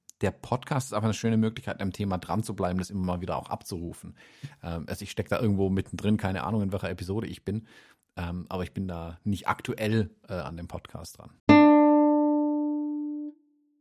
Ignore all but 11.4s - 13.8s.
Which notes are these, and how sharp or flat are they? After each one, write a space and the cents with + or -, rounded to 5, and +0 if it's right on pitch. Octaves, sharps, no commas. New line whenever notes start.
D4 +20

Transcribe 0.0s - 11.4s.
der Podcast ist einfach eine schöne Möglichkeit, am Thema dran zu bleiben, das immer mal wieder auch abzurufen. Ähm, also ich stecke da irgendwo mittendrin, keine Ahnung, in welcher Episode ich bin, ähm, aber ich bin da nicht aktuell äh, an dem Podcast dran.